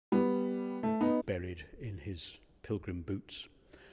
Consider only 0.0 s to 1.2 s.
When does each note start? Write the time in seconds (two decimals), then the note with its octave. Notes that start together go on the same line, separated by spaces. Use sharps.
0.12 G3 B3
0.83 A3
1.01 B3 D#4